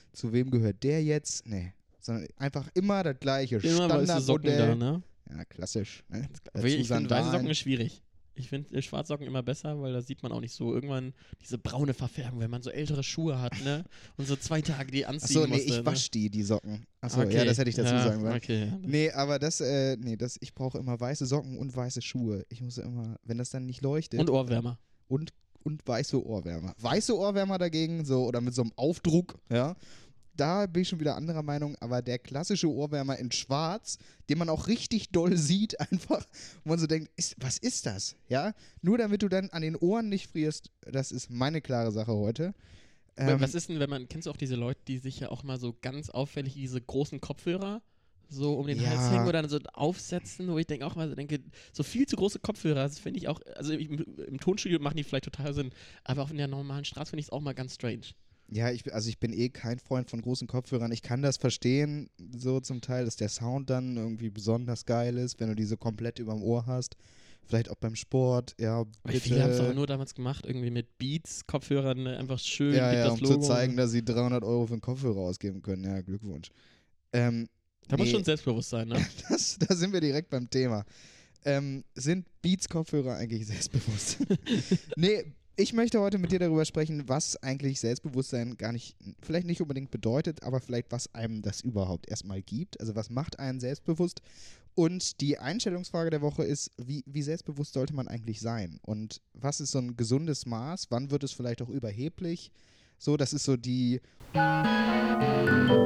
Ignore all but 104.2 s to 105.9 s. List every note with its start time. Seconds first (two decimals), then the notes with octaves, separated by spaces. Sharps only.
104.35 D#3 C#5 G#5 F#6
104.64 A3 A#3 B4 G#6
104.88 F4 D#5 F#5
105.21 C3 G#3 A4
105.47 G2 B3 F#6 A6
105.68 A2 G3 A4 B4 G7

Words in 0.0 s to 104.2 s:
zu wem gehört der jetzt, nee, sondern einfach immer das gleiche Immer weiße Socken da, Standardmodell. ne? Ja, klassisch. Ne? Ich finde, weiße Socken ist schwierig. Ich finde äh, Schwarzsocken immer besser, weil da sieht man auch nicht so irgendwann diese braune Verfärbung, wenn man so ältere Schuhe hat, ne? Und so zwei Tage die anziehen Achso, nee, musste, ich wasche die, die Socken. Achso, ne? ja, das hätte ich dazu ja, sagen sollen. Okay. Nee, aber das, äh, nee, das, ich brauche immer weiße Socken und weiße Schuhe. Ich muss immer, wenn das dann nicht leuchtet. Und Ohrwärmer. und, und weiße Ohrwärmer. Weiße Ohrwärmer dagegen, so oder mit so einem Aufdruck, ja. Da bin ich schon wieder anderer Meinung, aber der klassische Ohrwärmer in schwarz, den man auch richtig doll sieht, einfach, wo man so denkt, ist, was ist das? Ja, nur damit du dann an den Ohren nicht frierst, das ist meine klare Sache heute. Ähm, Was ist denn, wenn man, kennst du auch diese Leute, die sich ja auch mal so ganz auffällig diese großen Kopfhörer so um den Ja. Hals hängen oder dann so aufsetzen, wo ich denke auch mal so denke, so viel zu große Kopfhörer, das finde ich auch, also im, im Tonstudio machen die vielleicht total Sinn, aber auf in der normalen Straße finde ich es auch mal ganz strange. Ja, ich, also ich bin eh kein Freund von großen Kopfhörern. Ich kann das verstehen, so zum Teil, dass der Sound dann irgendwie besonders geil ist, wenn du diese komplett überm Ohr hast. Vielleicht auch beim Sport, ja. Bitte. viele haben es auch nur damals gemacht, irgendwie mit Beats, Kopfhörern, ne, einfach schön, ja, ja, um Logo. zu zeigen, dass sie 300 Euro für einen Kopfhörer ausgeben können. Ja, Glückwunsch. Ähm, da muss nee. schon selbstbewusst sein, ne? das, da sind wir direkt beim Thema. Ähm, sind Beats-Kopfhörer eigentlich selbstbewusst? nee, ich möchte heute mit dir darüber sprechen, was eigentlich Selbstbewusstsein gar nicht, vielleicht nicht unbedingt bedeutet, aber vielleicht was einem das überhaupt erstmal gibt. Also was macht einen selbstbewusst? Und die Einstellungsfrage der Woche ist, wie, wie selbstbewusst sollte man eigentlich sein? Und was ist so ein gesundes Maß? Wann wird es vielleicht auch überheblich? So, das ist so die,